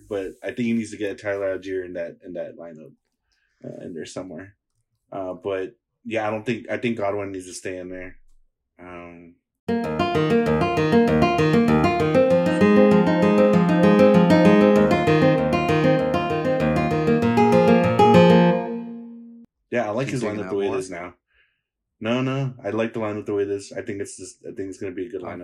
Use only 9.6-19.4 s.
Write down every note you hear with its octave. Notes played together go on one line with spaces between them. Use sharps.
A#3
D#2
F4
D#3
A#3
D#2
F4
D#3
A#3
D#2
F4
D#3
A#3
D#2
F4
D#3
C4
F3
D#4
G#3
C4
F3
D#4
G#3
C4
F3
D#4
G#3
C4
F3
D#4
G#3
C4
D#2
F4
D#3
C4
D#2
F4
D#3
C4
D#2
F4
D#3
C4
D#2
F4
D#3
A#3
A#2
G#4
F3
A#3
A#2
G#4
F3
A#3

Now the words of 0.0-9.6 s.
But I think he needs to get Tyler Allgeier in that in that lineup uh, in there somewhere. Uh, but yeah, I don't think I think Godwin needs to stay in there. Um,